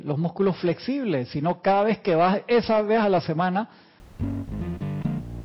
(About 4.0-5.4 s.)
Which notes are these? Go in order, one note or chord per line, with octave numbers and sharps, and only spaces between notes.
G1 G2 A#3 C#4
G#1 G#2
E2 F3
G2 D3
D3 F3 G#3 A#3
A#1